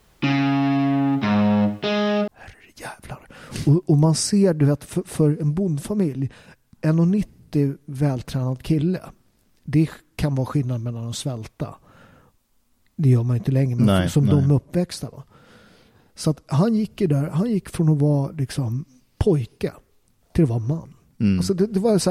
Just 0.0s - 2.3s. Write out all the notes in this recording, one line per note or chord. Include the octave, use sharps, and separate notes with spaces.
C#3
G#2
G#3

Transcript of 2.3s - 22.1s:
herrejävlar. Och, och man ser, du vet, för, för en bondfamilj, 1,90 vältränad kille. Det kan vara skillnad mellan att svälta. Det gör man inte längre, men Nej, som nej. de uppväxta. Va? Så att han gick ju där, han gick från att vara liksom pojke till att vara man. Mm. Alltså det, det var så